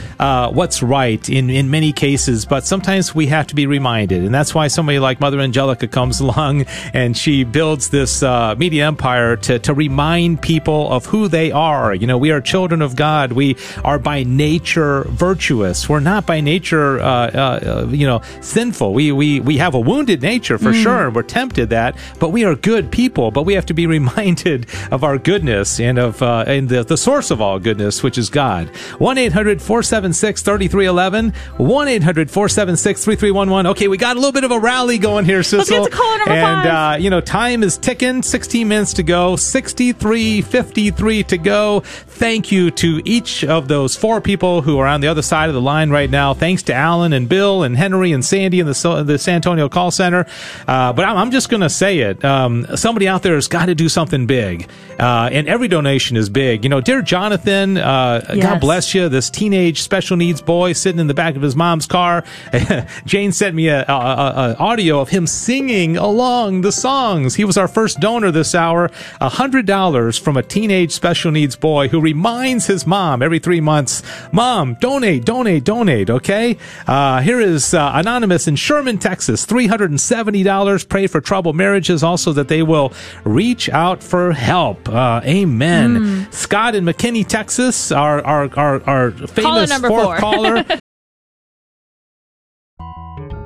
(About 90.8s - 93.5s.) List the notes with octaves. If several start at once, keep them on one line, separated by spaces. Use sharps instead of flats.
E2 F#5 B5 C6
E2
D3 G#4 C#5
D1 G#1 D2 G#2 A5 F6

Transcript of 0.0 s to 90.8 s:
uh, what's right in in many cases, but sometimes we have to be reminded, and that's why somebody like Mother Angelica comes along and she builds this uh, media empire to to remind people of who they are. You know, we are children of God. We are by nature virtuous. We're not by nature, uh, uh, uh you know, sinful. We, we, we have a wounded nature for mm. sure. We're tempted that, but we are good people. But we have to be reminded of our goodness and of uh, and the, the source of all goodness, which is God. 1 800 476 3311. 1 800 476 3311. Okay, we got a little bit of a rally going here, Cecil. Let's get to caller number and, five. Uh, you know, time is ticking. 16 minutes to go. 63 53 to go. Thank you to each of those four people who are on the other side of the line right now. Thanks to Alan and Bill and Henry and Sandy in the, the San Antonio call center. Uh, but I'm, I'm just going to say it. Um, somebody out there has got to do something big. Uh, and every donation is big. You know, dear Jonathan, uh, yes. God bless you. This teenage special needs boy sitting in the back of his mom's car. Jane sent me a, a, a, audio of him singing along the songs. He was our first donor this hour. A hundred dollars from a teenage special needs boy who reminds his mom every three months, Mom, donate, donate, donate, okay? Uh, here is uh, Anonymous in Sherman, Texas, $370. Pray for troubled marriages, also that they will reach out for help. Uh, amen. Mm. Scott in McKinney, Texas, our, our, our, our famous caller fourth caller,